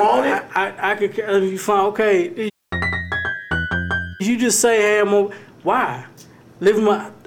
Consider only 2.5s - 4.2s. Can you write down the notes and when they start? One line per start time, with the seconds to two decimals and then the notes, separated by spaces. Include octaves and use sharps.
2.72 F2 A#6
2.82 B6
2.93 A#6
3.12 G#6
3.25 G6
3.51 E2 F#6
3.71 F2 G6
3.91 G6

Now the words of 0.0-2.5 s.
I, I, I could care if you find okay.